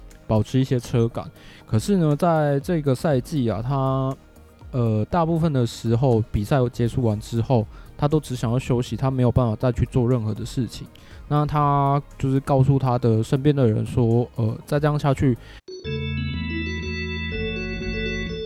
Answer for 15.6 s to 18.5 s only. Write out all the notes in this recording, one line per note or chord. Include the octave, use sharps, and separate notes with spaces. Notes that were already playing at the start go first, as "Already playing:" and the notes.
F#4
E2 C#3 A3 A4
B3
E2 E3 A3 B3
E4
F#4
E2 E3 A3 F#4
F#1 F#2 E3 A3 A4
F#4
F#1 F#2 E3 A3 F#4
A4
F#4
A4